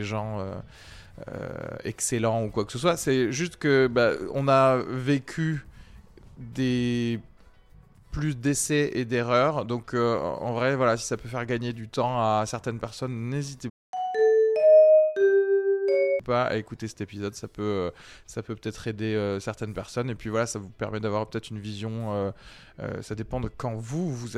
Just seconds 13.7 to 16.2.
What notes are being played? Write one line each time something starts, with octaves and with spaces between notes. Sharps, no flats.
F#5
A4
D#5
G4
C#5